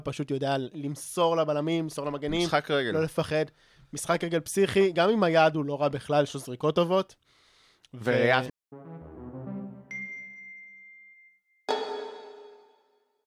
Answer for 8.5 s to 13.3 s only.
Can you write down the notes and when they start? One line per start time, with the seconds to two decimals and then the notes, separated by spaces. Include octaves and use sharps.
8.72 C#3
8.84 E3
9.01 D#2
9.17 B2
9.33 C3
9.46 G3
9.91 C7
11.69 G#4 A4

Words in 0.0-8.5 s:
פשוט יודע למסור לבלמים, למסור למגנים, משחק רגל. לא לפחד. משחק רגל פסיכי, גם אם היעד הוא לא רע בכלל, יש לו זריקות טובות. וראיית